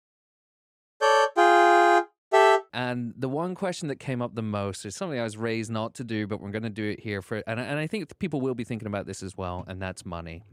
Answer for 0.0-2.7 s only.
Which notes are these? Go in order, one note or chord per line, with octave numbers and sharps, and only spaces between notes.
A4 C#5 D5 G6
F4 G#4 G5
G4 A4 E5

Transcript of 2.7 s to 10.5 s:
And the one question that came up the most is something I was raised not to do, but we're going to do it here for. And, and I think people will be thinking about this as well, and that's money,